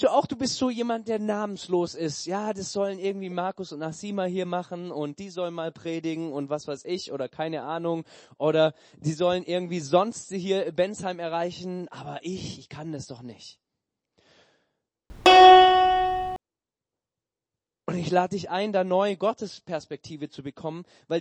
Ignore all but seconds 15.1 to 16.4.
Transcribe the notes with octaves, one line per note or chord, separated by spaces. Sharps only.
F#4